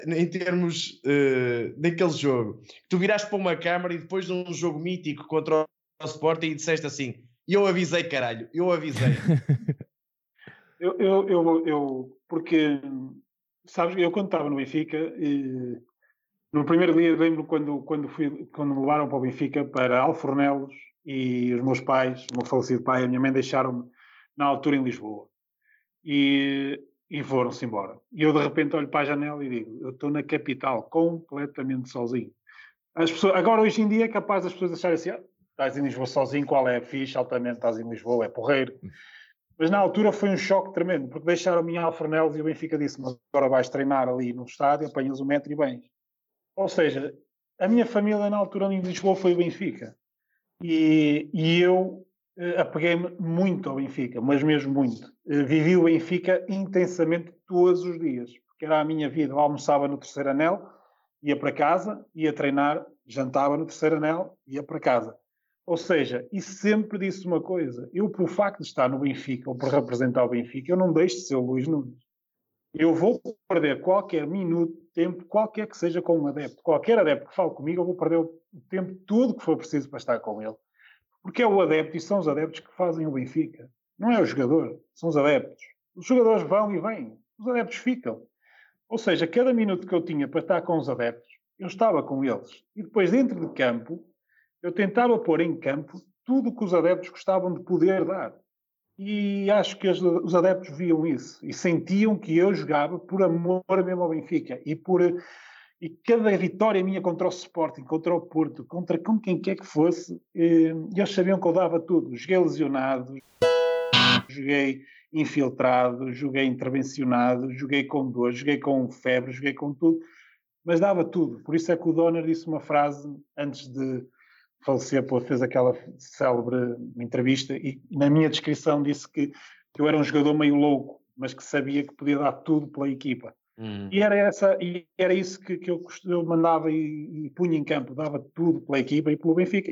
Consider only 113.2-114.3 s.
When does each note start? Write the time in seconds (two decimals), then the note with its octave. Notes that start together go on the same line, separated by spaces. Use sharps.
113.42 B4 E5 G#5
113.93 G2 B2